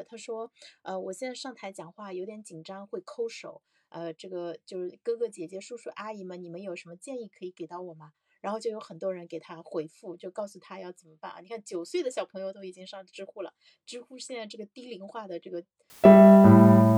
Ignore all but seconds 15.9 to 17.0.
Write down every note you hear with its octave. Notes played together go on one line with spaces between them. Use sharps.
G3 E5
A2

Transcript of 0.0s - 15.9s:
他说：“呃，我现在上台讲话有点紧张，会抠手。呃，这个就是哥哥姐姐、叔叔阿姨们，你们有什么建议可以给到我吗？”然后就有很多人给他回复，就告诉他要怎么办啊？你看九岁的小朋友都已经上知乎了，知乎现在这个低龄化的这个。